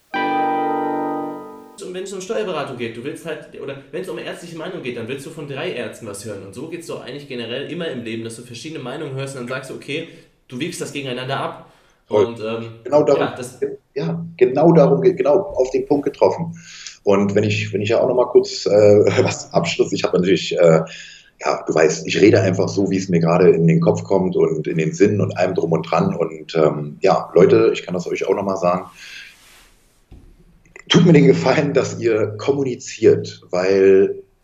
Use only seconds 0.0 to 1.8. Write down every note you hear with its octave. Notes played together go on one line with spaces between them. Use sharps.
G1 A4 A#4 D#5 G5 B5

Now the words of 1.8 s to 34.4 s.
wenn es um Steuerberatung geht, du willst halt, oder wenn es um ärztliche Meinung geht, dann willst du von drei Ärzten was hören. Und so geht es doch eigentlich generell immer im Leben, dass du verschiedene Meinungen hörst und dann sagst du, okay, du wiegst das gegeneinander ab. Und ähm, genau darum, ja, das, ja, genau darum geht, genau auf den Punkt getroffen. Und wenn ich, wenn ich ja auch noch mal kurz äh, was Abschluss, ich habe natürlich äh, ja, du weißt, ich rede einfach so, wie es mir gerade in den Kopf kommt und in den Sinn und allem drum und dran. Und ähm, ja, Leute, ich kann das euch auch nochmal sagen. Tut mir den Gefallen, dass ihr kommuniziert, weil,